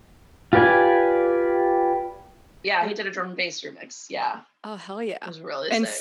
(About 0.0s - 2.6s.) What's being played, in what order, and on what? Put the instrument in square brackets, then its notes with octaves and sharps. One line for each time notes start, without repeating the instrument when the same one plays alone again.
[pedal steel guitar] F4 G4 B4 D5 G#5